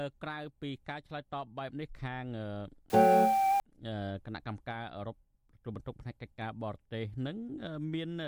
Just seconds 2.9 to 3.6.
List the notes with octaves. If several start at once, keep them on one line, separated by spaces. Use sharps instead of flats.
F#3 A3 G5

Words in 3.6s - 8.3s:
គណៈកម្មការអឺរ៉ុបទទួលបន្ទុកផ្នែកកិច្ចការបរទេសនឹងមាន